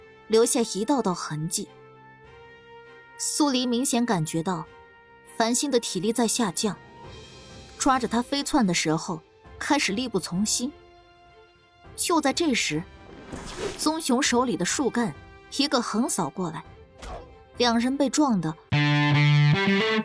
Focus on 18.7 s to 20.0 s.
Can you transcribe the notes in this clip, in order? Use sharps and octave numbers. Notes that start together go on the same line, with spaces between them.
D3
D3
G3
G3
A3